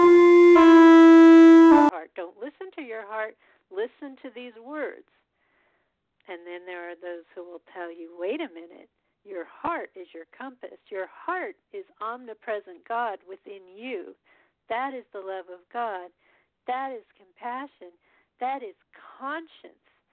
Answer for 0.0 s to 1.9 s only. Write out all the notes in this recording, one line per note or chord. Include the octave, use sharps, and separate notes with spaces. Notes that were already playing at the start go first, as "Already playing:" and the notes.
Already playing: F4
E4
D4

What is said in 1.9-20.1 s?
heart. Don't listen to your heart, listen to these words. And then there are those who will tell you, wait a minute, your heart is your compass. Your heart is omnipresent God within you. That is the love of God. That is compassion. That is conscience.